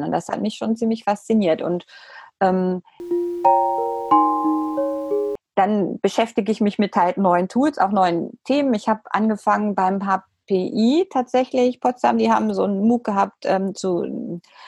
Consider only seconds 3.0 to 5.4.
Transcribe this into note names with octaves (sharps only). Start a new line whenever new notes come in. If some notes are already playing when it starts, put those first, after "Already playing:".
Already playing: F4
F4
C#5 G5 A#5
A#4
D#4 G#5 C6
D#4
C#5
G#4